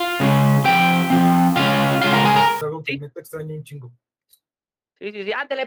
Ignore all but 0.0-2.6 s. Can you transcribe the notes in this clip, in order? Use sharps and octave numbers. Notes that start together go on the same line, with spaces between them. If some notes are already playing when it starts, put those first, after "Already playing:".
Already playing: F4 F5
C#3 G#3 C#4
F3 C4 G4 G5
F3 C4
C#3 G#3 C#4 F4 F5
C#3 G#3 C#4 F4 F5
A#4 A#5
G#4 G#5
A#4 A#5